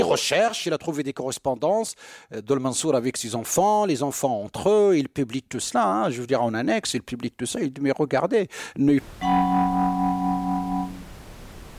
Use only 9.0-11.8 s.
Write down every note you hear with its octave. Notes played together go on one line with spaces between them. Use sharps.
F#3 C#4 F#5 G5 B5